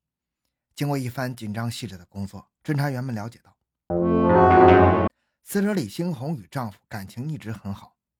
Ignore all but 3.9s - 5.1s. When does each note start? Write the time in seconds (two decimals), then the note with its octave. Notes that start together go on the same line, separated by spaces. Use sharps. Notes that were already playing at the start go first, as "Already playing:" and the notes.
Already playing: F2
3.99 A3
4.17 F3
4.29 G#2
4.33 F#2 F#4
4.50 F2 G#3
4.60 G#2
4.67 F#2 A2
4.84 A3